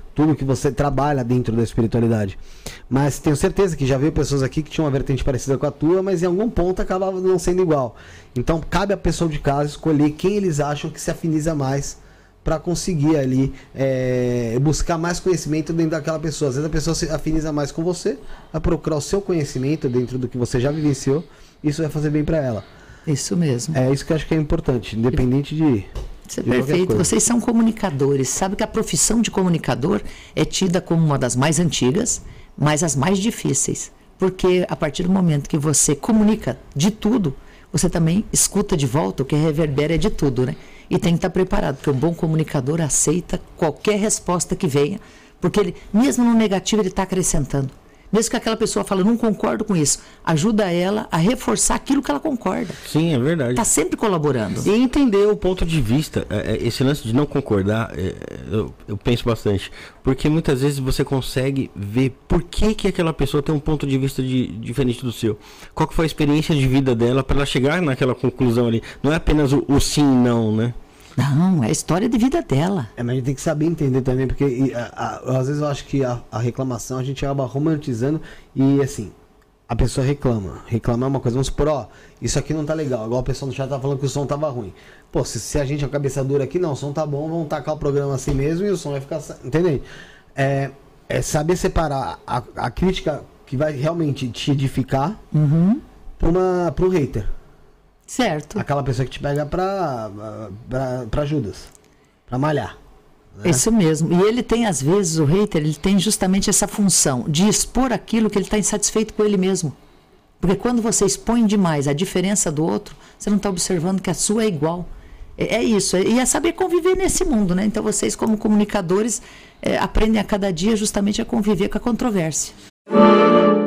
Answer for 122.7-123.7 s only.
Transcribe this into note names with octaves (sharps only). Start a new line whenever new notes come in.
F3 G#3 A#3 D4 A4 D5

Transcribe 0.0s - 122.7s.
tudo que você trabalha dentro da espiritualidade. Mas tenho certeza que já veio pessoas aqui que tinham uma vertente parecida com a tua, mas em algum ponto acabava não sendo igual. Então cabe à pessoa de casa escolher quem eles acham que se afiniza mais para conseguir ali é, buscar mais conhecimento dentro daquela pessoa. Às vezes a pessoa se afiniza mais com você, a procurar o seu conhecimento dentro do que você já vivenciou, isso vai fazer bem para ela. Isso mesmo. É isso que eu acho que é importante, independente de. Isso é perfeito. Vocês são comunicadores. Sabe que a profissão de comunicador é tida como uma das mais antigas, mas as mais difíceis. Porque a partir do momento que você comunica de tudo, você também escuta de volta o que reverbera de tudo, né? E tem que estar preparado, porque um bom comunicador aceita qualquer resposta que venha, porque ele, mesmo no negativo, ele está acrescentando. Mesmo que aquela pessoa fale, não concordo com isso, ajuda ela a reforçar aquilo que ela concorda. Sim, é verdade. Está sempre colaborando. E entender o ponto de vista, é, é, esse lance de não concordar, é, eu, eu penso bastante. Porque muitas vezes você consegue ver por que, que aquela pessoa tem um ponto de vista de, diferente do seu. Qual que foi a experiência de vida dela para ela chegar naquela conclusão ali. Não é apenas o, o sim não, né? Não, é a história de vida dela. É, mas a gente tem que saber entender também, porque a, a, às vezes eu acho que a, a, reclamação a gente acaba romantizando e assim, a pessoa reclama. Reclamar é uma coisa, vamos supor, ó, isso aqui não tá legal. Igual o pessoal no chat tá falando que o som tava ruim. Pô, se, se a gente é cabeça dura aqui, não, o som tá bom, vamos tacar o programa assim mesmo e o som vai ficar. Entendeu? É, é saber separar a, a crítica que vai realmente te edificar uhum. para pro hater. Certo. Aquela pessoa que te pega pra, pra, pra Judas, pra malhar. Né? Isso mesmo. E ele tem, às vezes, o hater, ele tem justamente essa função de expor aquilo que ele está insatisfeito com ele mesmo. Porque quando você expõe demais a diferença do outro, você não está observando que a sua é igual. É, é isso. E é saber conviver nesse mundo, né? Então vocês, como comunicadores, é, aprendem a cada dia justamente a conviver com a controvérsia.